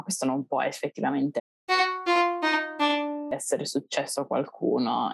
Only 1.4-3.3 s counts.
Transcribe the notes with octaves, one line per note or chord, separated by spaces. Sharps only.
F#4
F4
D#4
D4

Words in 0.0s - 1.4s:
questo non può effettivamente